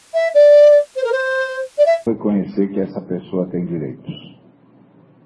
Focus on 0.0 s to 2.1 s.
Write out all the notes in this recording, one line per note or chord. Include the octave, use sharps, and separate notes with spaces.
E5
D5
C5
A#4
C5
D5
E5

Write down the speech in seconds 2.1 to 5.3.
reconhecer que essa pessoa tem direitos.